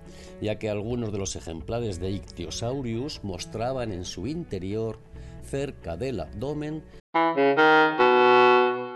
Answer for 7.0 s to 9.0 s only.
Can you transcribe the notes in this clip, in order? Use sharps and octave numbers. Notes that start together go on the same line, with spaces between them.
E3
C#3
D#3
B2